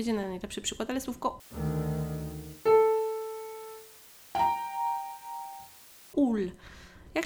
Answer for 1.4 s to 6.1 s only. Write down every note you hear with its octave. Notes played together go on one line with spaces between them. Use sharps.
D2 D3 D#3
A4
G5 A#5